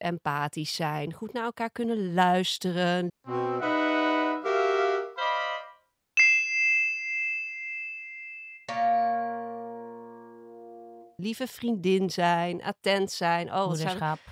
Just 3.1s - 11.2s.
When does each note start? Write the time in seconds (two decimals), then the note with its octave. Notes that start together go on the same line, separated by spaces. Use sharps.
3.26 B2 C4
3.61 G3 D#4 B4 E5 F#5 B5
4.45 F#4 G4 A#4 E5 F5
5.18 C5 D5 D#5 F5 B5
6.17 C7 E7
8.68 A#2 A#3 C#5